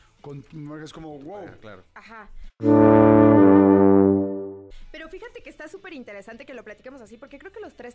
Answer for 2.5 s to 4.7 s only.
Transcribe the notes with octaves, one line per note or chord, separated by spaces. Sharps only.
A2 D4
G2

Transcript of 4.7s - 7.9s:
Pero fíjate que está súper interesante que lo platiquemos así, porque creo que los tres